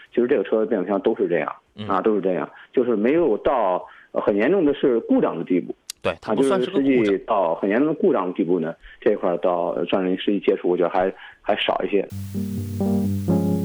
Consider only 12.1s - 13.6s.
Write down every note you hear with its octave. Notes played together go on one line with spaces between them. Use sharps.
G2
G3 A#3
G2
G3 A#3
G2
F3 G#3 C#4 G#4